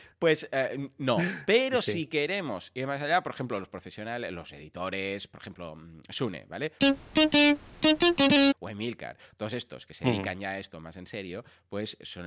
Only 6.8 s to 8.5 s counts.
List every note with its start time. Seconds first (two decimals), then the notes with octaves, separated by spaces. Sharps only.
6.82 C#4
7.17 D#4
7.34 D4
7.84 D#4
8.02 F4
8.20 C#4
8.31 D4
8.36 C#4